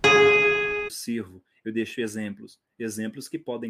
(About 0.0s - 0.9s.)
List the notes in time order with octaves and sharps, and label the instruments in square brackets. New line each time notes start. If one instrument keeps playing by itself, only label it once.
[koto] G#4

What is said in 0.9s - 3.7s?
sirvo, eu deixo exemplos, exemplos que podem